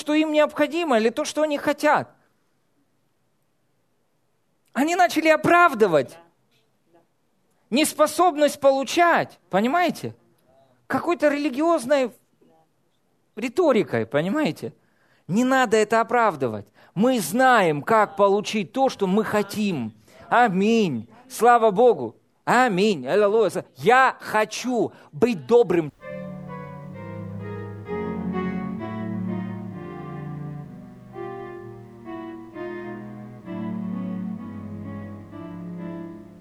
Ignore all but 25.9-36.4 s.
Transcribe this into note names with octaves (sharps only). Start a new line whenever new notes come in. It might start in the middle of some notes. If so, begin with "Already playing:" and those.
F#2 D3 F#3 C5 D5
B4 C#5
G#2 E3 G3 A#4 C5
G#4 A#4
F2 C#3 F#3 A3 G#4 A#4
F#4 G#4
A2 F#3 A3 E4 F#4
D#4 F4
F2 D3 G3 F4 G4
B2 G3
F4 G4
A#2 G3
E4 F#4
B2 G#3 D#4 F4
A2 F#3 A3 D4 E4
B3 C#4
G2 E3 G#3 B3 C#4
B3 C#4
G#2 F3 G#3 D4 E4
D4 E4